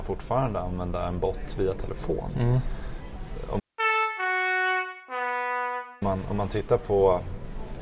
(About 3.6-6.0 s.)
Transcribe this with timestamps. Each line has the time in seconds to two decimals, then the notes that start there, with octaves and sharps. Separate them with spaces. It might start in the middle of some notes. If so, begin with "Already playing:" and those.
3.79 A4
4.19 F#4
5.10 B3